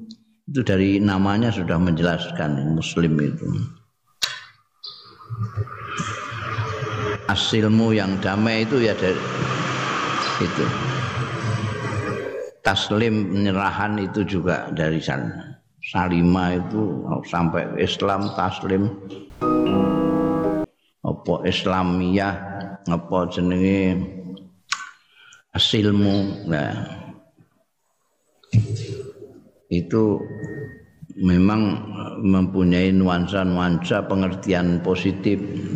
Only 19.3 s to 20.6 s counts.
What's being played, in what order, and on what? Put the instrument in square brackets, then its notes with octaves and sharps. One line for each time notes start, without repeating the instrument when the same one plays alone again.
[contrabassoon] B2 [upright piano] D#3 [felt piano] D#6
[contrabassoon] G#1 [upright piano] G2 F7 [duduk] E3
[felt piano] D#4 G4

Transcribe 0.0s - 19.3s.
itu dari namanya sudah menjelaskan muslim itu. Asilmu yang damai itu ya dari itu. Taslim penyerahan itu juga dari sana. Salima itu sampai Islam taslim.